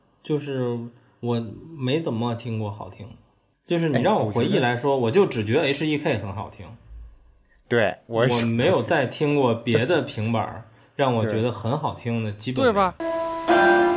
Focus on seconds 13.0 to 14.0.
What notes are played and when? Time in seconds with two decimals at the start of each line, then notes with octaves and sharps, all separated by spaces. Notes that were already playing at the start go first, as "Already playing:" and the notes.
Already playing: E4
13.48 E3 G3 A#3 D4 F4 G4